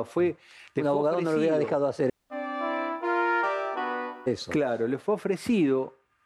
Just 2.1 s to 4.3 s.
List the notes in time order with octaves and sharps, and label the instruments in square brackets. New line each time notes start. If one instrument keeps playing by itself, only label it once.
[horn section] C4 D4 D5
[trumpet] E4
[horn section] F4 [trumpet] A#4
[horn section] G4 D5 E5
[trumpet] B3 [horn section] D4 F#4 B4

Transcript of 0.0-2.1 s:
Fue, un abogado no le hubiera dejado hacer